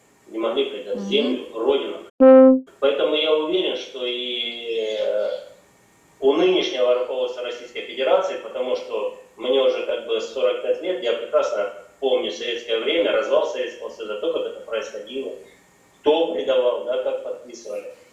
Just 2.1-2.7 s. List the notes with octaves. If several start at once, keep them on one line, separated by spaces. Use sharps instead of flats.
C4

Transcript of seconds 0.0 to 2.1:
не могли предать землю, родину.